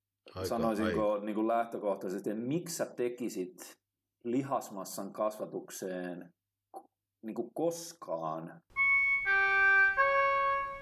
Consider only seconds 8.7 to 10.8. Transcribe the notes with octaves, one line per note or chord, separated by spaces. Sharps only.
C#6
G4
C#5